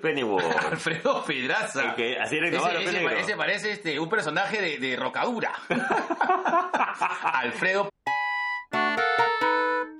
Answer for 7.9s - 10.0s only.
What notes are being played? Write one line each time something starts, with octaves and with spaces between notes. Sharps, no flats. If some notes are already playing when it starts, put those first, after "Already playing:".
G#5 B5
A3 D4 F#4
A4 A#4 F5 F#5
A#4 A#5
D#4 B4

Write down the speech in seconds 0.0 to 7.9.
Pennyworth. Alfredo Pedraza. El que- así era ese, ese, ese parece este, un personaje de, de Rocadura. Alfredo